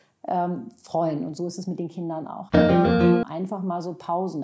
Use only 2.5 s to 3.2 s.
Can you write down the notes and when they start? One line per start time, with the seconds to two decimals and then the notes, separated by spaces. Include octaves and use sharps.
2.54 F2 A#3 D#4
2.69 F3 G3 C4
2.85 F2 A#3
3.01 F3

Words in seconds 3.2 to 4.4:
Einfach mal so Pausen.